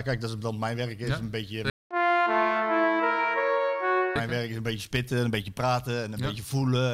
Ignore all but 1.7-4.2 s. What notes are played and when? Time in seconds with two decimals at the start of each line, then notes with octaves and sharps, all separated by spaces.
1.93 F4
2.28 A3
2.69 E4
3.02 A#4
3.36 C#5
3.82 F#4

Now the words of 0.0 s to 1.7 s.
Kijk, dat is dan mijn werk. Is Ja, een beetje, zeker.